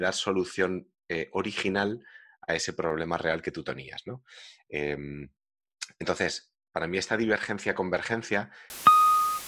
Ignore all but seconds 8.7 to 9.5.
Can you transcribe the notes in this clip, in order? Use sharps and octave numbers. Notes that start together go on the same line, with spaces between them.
D#6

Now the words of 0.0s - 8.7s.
dar solución eh, original a ese problema real que tú tenías. ¿no? Em, entonces, para mí esta divergencia-convergencia